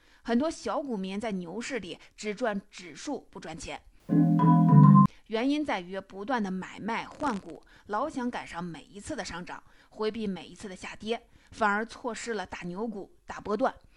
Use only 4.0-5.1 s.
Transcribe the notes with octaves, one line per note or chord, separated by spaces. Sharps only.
E3 G#3 B3 D4
E3 G#3 B3 D4 B5
D3 G3 C4 B5
C6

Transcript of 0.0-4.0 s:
很多小股民在牛市里只赚指数不赚钱，